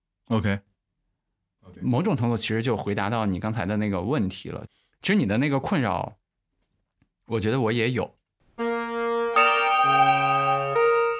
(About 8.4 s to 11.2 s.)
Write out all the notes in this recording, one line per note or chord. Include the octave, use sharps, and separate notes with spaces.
A#3
A#4 D5 G5 D#6 C#7 E7
C#3
A#4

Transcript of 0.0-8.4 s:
OK，某种程度其实就回答到你刚才的那个问题了。其实你的那个困扰，我觉得我也有，